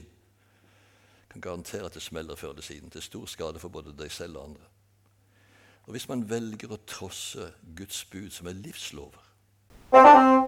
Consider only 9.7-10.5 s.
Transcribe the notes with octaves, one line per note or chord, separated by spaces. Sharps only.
C4
D4
C4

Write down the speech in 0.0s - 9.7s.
Jeg kan garantere at det smeller før eller siden, til stor skade for både deg selv og andre. Og Hvis man velger å trosse Guds bud, som er livslover,